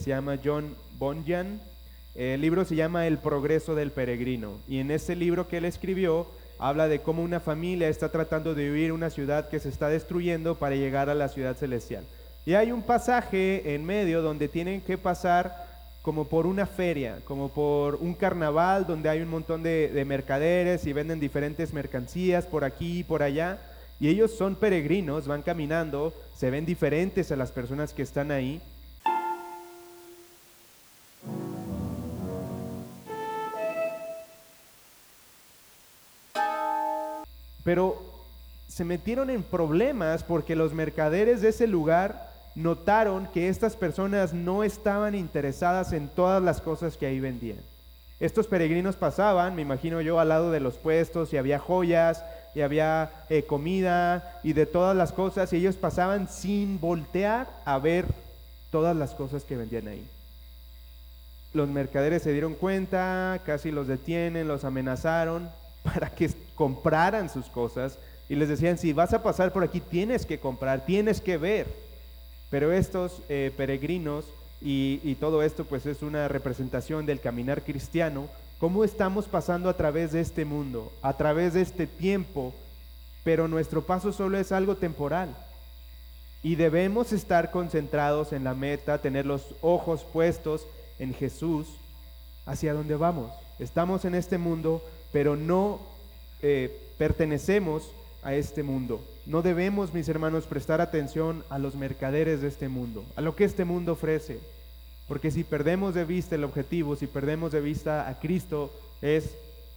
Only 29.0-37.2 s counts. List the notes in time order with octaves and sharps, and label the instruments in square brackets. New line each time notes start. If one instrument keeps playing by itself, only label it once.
[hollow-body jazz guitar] F4 A5
[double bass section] A1 C#3 E3 F#3 A3
A#1 E2 G2
A#1 F#2 C3 A#3
[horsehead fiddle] A4
E5
[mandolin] D#4 A4 G#5 A5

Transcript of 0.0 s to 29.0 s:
se llama John Bunyan. El libro se llama El progreso del peregrino. Y en ese libro que él escribió habla de cómo una familia está tratando de huir una ciudad que se está destruyendo para llegar a la ciudad celestial. Y hay un pasaje en medio donde tienen que pasar como por una feria, como por un carnaval donde hay un montón de, de mercaderes y venden diferentes mercancías por aquí y por allá. Y ellos son peregrinos, van caminando, se ven diferentes a las personas que están ahí,